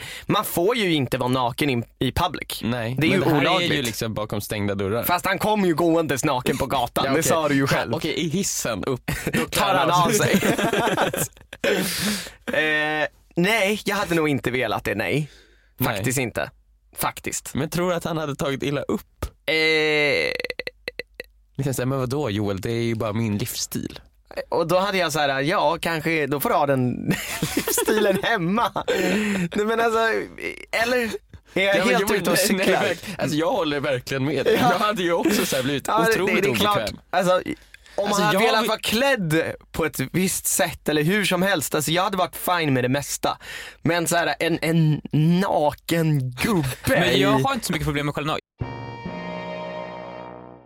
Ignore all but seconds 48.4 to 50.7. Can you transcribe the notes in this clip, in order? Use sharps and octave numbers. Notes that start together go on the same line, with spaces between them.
C#2 A#2 C4 A#4
B1 F3 A3 C4 C#5 D#5 C6